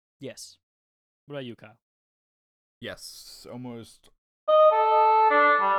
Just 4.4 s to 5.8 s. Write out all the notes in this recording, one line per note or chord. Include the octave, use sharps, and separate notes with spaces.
D#5
A4
D4
G3